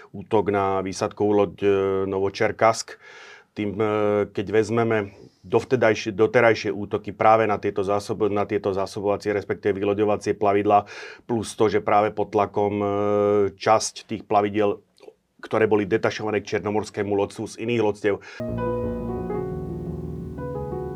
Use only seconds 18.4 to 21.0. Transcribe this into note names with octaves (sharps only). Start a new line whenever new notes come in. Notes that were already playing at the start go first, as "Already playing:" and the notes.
Already playing: A#2 D#5
A#1
B4
F3
A#1
A#2
F#4
A#1
G#4
C#3 F#4
D#2
F3
D#2
C#3
D#2
C#3 B4
C#2 G#4
F3 F#4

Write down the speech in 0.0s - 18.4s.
útok na výsadkovú loď Novočerkask. Tým, keď vezmeme dovtedajšie, doterajšie útoky práve na tieto, zásob, na tieto zásobovacie, respektíve vyloďovacie plavidla, plus to, že práve pod tlakom e, časť tých plavidiel ktoré boli detašované k černomorskému lodcu z iných lodstiev,